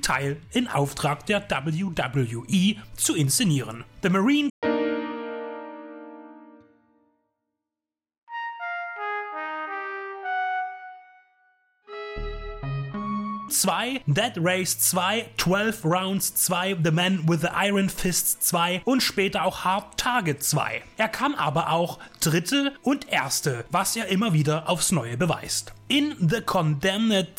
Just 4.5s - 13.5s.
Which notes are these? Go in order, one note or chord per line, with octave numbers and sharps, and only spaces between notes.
A#3 D4 D#4 A#4
A#5
F5
G#4
D#4
G4
F#5
G#4 E5
D#1
C#3 D#5
G#3 C#6